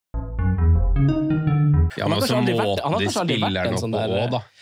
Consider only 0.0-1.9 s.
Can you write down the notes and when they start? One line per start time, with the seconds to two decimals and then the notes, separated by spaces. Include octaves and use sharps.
0.14 A1
0.39 F#2
0.58 E2
0.75 F1
0.96 C#3
1.09 D#4
1.30 D#3
1.47 D3
1.74 E2